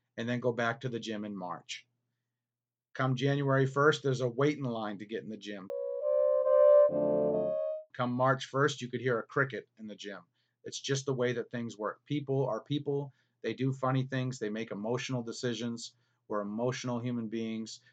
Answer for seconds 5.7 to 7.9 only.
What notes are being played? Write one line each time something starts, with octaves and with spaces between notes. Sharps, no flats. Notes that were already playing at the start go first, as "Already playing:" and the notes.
Already playing: B4 C#5
C5 D5
C5 D5
F2 D3 F#3 A3 D4 C5 D5
C#5 D#5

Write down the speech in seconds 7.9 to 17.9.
Come March 1st, you could hear a cricket in the gym. It's just the way that things work. People are people. They do funny things. They make emotional decisions. We're emotional human beings.